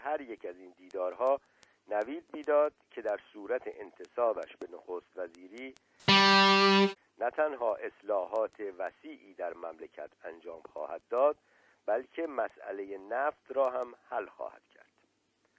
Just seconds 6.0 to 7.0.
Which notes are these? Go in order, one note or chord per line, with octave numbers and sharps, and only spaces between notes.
G3